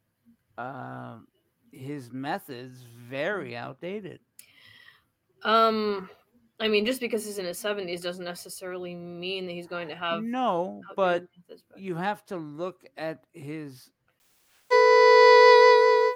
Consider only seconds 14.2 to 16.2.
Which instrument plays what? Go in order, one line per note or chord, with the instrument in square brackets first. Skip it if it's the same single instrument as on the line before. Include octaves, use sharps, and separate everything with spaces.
[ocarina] A4 [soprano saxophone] B4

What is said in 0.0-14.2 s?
um his methods very outdated. um, I mean, just because he's in his seventies doesn't necessarily mean that he's going to have. no, but you have to look at his